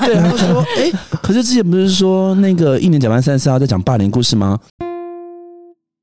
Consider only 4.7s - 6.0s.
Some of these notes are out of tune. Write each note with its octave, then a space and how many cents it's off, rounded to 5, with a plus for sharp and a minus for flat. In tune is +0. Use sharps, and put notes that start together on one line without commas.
F4 -10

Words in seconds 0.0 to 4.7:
对，他说，哎，可是之前不是说那个一年讲完三十四号在讲霸凌故事吗？